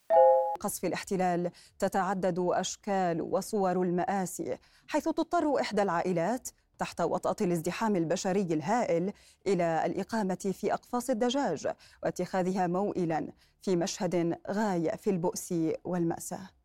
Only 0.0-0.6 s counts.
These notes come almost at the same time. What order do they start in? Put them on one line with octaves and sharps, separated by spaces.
E5 G#5 C5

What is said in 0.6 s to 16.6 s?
قصف الاحتلال تتعدد أشكال وصور المآسي حيث تضطر إحدى العائلات تحت وطأة الازدحام البشري الهائل إلى الإقامة في أقفاص الدجاج واتخاذها موئلا في مشهد غاية في البؤس والمأساة.